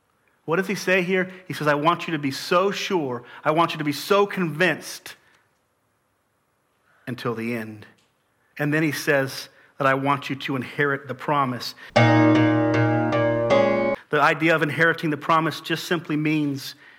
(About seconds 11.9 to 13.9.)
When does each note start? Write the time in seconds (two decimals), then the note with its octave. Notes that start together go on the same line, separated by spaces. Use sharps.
11.96 A#2 D#4
12.35 A#2
12.74 A#2
13.12 A#2
13.50 G#3 C#4